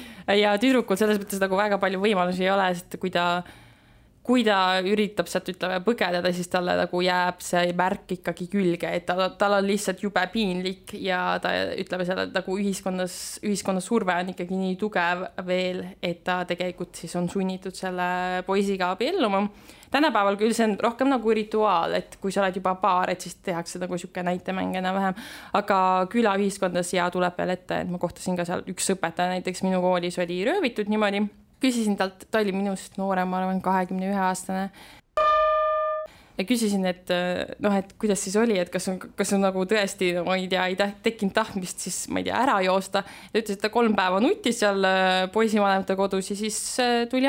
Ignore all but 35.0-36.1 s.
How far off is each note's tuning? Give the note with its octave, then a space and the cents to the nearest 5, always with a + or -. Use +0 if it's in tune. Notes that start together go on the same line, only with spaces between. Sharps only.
D#5 +0 D6 +45